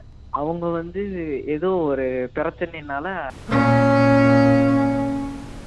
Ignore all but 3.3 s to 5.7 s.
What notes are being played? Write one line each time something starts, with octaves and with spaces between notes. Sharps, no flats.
A#2 C#4